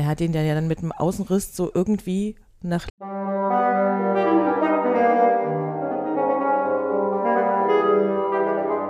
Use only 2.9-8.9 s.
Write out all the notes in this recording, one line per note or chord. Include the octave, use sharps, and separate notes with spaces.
G3
G3
G3 B3
G3
A#2
G4
G3 E4
D#4
G2 C#4
D#4
G2
B3
G2 A#3
G2
D#3
D#3
C#4
G#2 B3
D#4
G#2 C#4
C#4
G3 C#4
G#2
G3
G3
A#3
G3 B3
E2
G#4
G3
G3
E3 G4
G#3
G2 G3
G#3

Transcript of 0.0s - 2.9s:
er hat ihn ja dann mit dem Außenriss so irgendwie nach